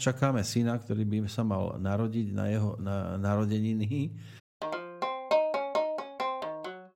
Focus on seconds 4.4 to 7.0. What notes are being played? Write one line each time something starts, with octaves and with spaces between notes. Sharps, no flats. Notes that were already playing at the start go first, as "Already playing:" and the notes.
D#3
F3
C4
D#4
C#4
D#4
C#4
C4
D#3
F#3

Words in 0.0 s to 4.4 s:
čakáme syna, ktorý by sa mal narodiť na jeho na, narodeniny.